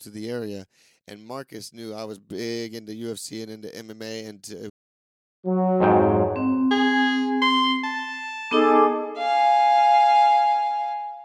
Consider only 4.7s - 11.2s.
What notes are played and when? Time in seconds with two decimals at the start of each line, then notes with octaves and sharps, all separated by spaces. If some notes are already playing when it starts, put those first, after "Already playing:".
5.46 F#3
5.80 F2 G#2 G5
6.36 C4
6.71 G#4
7.42 C6
7.84 A5
8.51 B3 D#4 G#4 A4 D#5 D6
9.18 F5 G#5